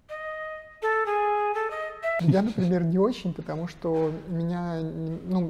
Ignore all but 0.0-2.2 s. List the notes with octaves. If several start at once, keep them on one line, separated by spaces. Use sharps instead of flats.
D#5
A4
G#4
A4
D#5
E5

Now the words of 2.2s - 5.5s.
я, например, не очень, потому что меня, ну,